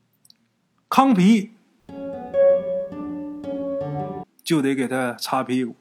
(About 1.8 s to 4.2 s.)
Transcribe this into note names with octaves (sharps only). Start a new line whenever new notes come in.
C#4
B3
C#5
G3
D4
C#4
D3
G3